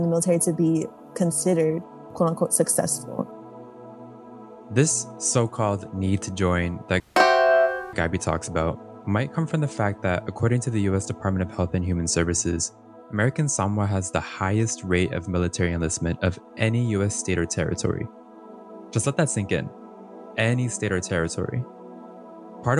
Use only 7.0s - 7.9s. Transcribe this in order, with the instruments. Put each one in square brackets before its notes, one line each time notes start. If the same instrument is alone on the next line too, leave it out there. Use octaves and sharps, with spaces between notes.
[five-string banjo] F#4 G4 [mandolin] C5 [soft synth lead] E5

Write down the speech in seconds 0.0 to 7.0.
the military to be considered quote unquote successful. This so called need to join that